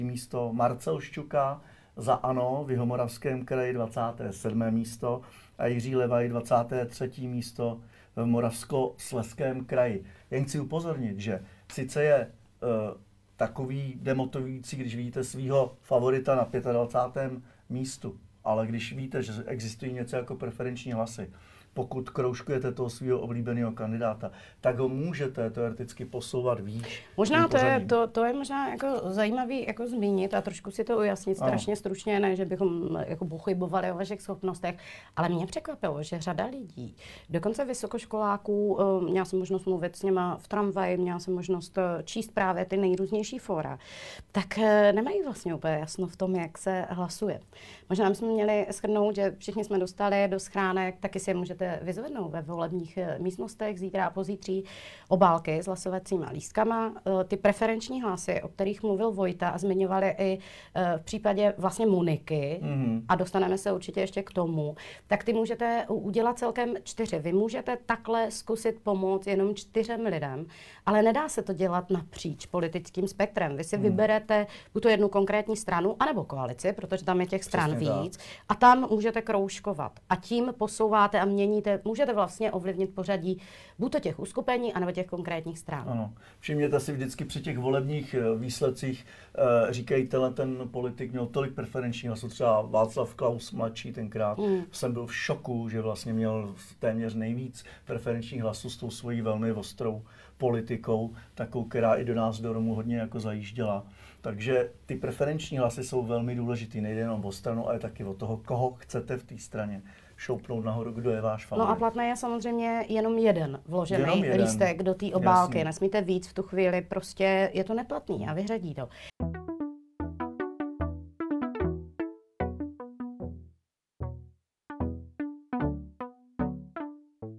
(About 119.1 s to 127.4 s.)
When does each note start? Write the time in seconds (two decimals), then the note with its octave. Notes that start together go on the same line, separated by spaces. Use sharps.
119.20 E2 E3 B3
119.34 F#4
119.48 E4
119.60 D4
120.00 E2 E3 D4
120.20 B3 E4
120.40 D4 F#4
120.60 D4 F#4
120.80 E2 E3 D4
121.20 E4
121.31 D4
121.42 B3 E4
121.55 A4
121.60 E2 E3 D4 F#4
122.00 E4 A4
122.40 E2 B2 F#3 F#4 B4
122.60 D4
122.80 B3
123.00 B3
123.20 E2 B2 F#3
124.00 E2 B2 F#3
124.70 D4
124.80 E2 B2 F#3 B3
125.20 D4
125.53 B3
125.60 D2 D3 F#3 D4
126.00 B3
126.39 D2 D3 F#3 B3
126.76 E4
126.80 D4
127.22 A2